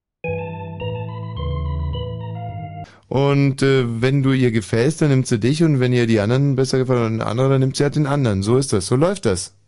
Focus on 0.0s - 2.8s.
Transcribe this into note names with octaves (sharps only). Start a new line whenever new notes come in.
G2 E3 G#5
A5
A2 E3 A#5
A5
B5
B5
D#2 C#3 E3 C6
C6
B5
B5
A2 E3 B5
A#5
F5
G2 D#3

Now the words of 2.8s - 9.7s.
und äh, wenn du ihr gefällst, dann nimmt sie dich und wenn ihr die anderen besser gefallen und ein anderer, dann nimmt sie halt den anderen. So ist das, so läuft das.